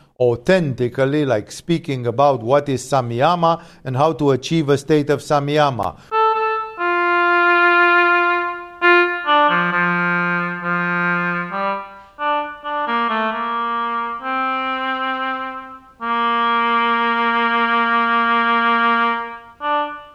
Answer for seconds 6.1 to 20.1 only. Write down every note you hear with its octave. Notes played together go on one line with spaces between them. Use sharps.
A4
A4
F4
F4
D4
F3
F3
F3
G3
D4
D4
A#3
A3
A#3
C4
A#3
D4